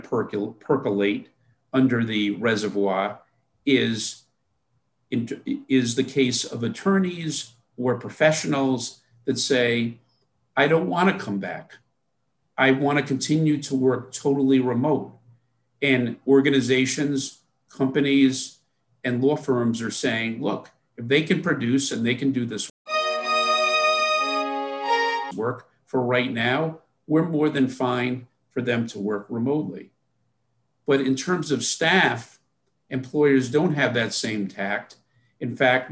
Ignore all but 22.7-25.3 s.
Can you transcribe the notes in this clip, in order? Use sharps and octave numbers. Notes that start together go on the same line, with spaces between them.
A#3 F#4 D#5 D#6
D#5 D#6
C#4 G#4
A#4 A#5